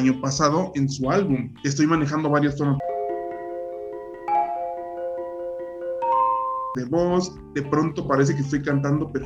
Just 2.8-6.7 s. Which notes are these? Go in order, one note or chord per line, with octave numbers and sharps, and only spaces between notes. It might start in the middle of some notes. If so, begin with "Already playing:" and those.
Already playing: C5 F5
G#4
F4
F4
C5
G#4
F4
F4
G#5
F4 F5
C5
F4
C5
F4
C5
F4
C5
C5 A#5
C6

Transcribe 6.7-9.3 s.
de voz, de pronto parece que estoy cantando, pero